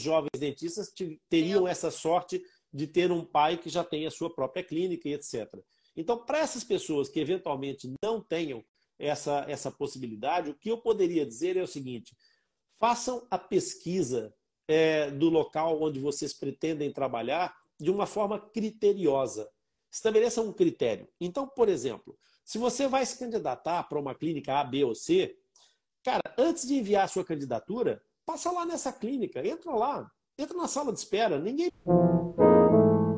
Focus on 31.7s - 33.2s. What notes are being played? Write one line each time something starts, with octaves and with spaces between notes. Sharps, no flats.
B1 E3 F3
F2 A2 A#3 D#4 G#4 B4
G#2 E3 A3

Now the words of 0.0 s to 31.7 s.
jovens dentistas teriam essa sorte de ter um pai que já tem a sua própria clínica e etc. Então, para essas pessoas que eventualmente não tenham essa, essa possibilidade, o que eu poderia dizer é o seguinte: façam a pesquisa é, do local onde vocês pretendem trabalhar de uma forma criteriosa. Estabeleçam um critério. Então, por exemplo, se você vai se candidatar para uma clínica A, B ou C, cara, antes de enviar a sua candidatura, passa lá nessa clínica, entra lá, entra na sala de espera. Ninguém